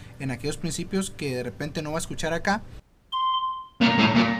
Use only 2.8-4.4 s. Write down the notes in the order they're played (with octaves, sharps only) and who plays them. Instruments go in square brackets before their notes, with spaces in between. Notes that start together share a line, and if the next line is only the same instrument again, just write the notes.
[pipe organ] C6
[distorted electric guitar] A#2 [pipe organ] A#5
[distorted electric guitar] A2
A#2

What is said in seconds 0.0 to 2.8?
en aquellos principios que de repente no va a escuchar acá,